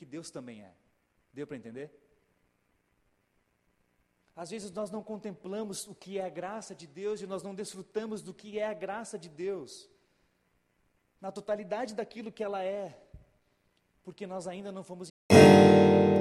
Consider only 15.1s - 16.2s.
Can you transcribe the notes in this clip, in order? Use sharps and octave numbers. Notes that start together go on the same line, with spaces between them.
G2 A#2 D3 D#3